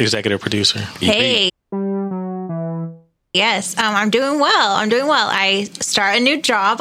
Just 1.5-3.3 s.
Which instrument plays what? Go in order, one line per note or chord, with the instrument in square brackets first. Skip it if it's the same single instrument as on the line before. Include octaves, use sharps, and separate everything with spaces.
[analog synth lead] G3
F#3
E3